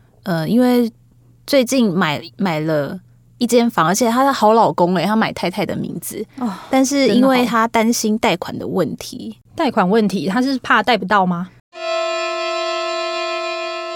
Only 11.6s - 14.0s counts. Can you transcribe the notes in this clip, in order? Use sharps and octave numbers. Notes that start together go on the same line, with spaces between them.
F4 E5